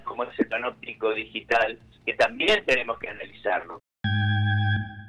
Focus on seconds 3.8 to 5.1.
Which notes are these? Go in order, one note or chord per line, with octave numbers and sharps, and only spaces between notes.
G#2 G5 G#6